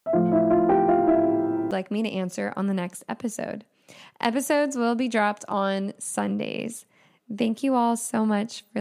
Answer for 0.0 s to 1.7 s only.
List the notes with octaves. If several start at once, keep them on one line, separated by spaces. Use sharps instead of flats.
E5
A2 F3 A3 F4 F5
E4 E5
F4 F5
G4 G5
F4 F5
E4 E5